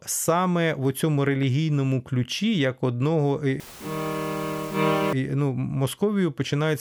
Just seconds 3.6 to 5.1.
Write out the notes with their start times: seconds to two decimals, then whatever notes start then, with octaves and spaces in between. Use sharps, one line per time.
3.82 D#3 G3
4.72 D#3 G3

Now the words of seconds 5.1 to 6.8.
ну, Московію починають